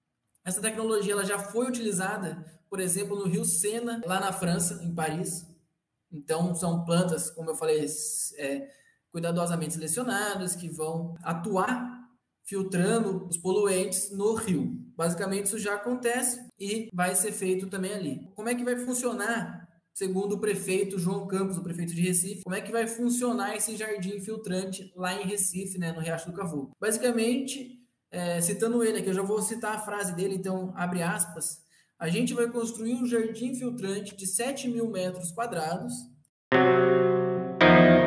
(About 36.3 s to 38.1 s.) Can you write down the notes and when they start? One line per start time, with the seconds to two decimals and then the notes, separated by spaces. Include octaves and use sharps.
36.52 C3 F#3
37.61 E2 D#3 F3 D#4 E4